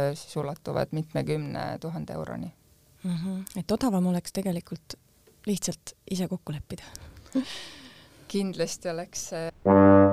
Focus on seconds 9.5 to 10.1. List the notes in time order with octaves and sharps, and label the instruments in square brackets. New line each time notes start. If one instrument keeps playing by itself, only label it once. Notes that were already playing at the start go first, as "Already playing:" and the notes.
[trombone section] G2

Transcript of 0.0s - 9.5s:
siis ulatuvad mitmekümne tuhande euroni mm. -hmm. et odavam oleks tegelikult lihtsalt ise kokku leppida kindlasti oleks,